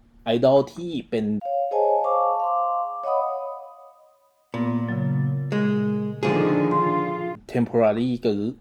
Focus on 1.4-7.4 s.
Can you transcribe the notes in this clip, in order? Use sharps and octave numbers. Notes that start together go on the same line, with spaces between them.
C#5 F5
G#4 C5 C#5 D#5 G#5 A5
C5 F5 A5 C#6 D6
F5 C6 D6
C#5 D#5 F#5 B5 D#6
A#2 B3
C#3 F#3
A#2 G#3
D3 D#3 F3 G#4
F4 C6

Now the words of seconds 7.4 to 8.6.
temporary หรือ